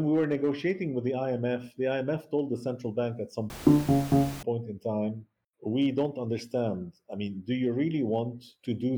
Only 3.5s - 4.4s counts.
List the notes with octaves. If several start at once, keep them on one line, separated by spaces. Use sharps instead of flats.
D3
C#3
C#3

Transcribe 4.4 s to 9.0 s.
point in time we don't understand. I mean, do you really want to do